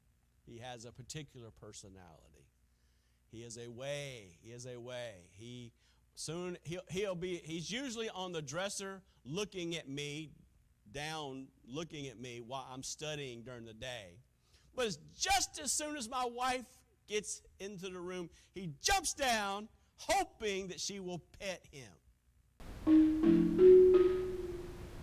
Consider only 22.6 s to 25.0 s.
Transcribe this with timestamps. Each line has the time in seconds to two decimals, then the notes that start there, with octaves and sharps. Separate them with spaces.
22.87 D#4
23.23 F3 A3 D4 E4
23.59 F#4
23.94 F4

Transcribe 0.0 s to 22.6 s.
He has a particular personality. He is a way. He is a way. He soon he'll, he'll be he's usually on the dresser looking at me down looking at me while I'm studying during the day. But just as soon as my wife gets into the room, he jumps down hoping that she will pet him.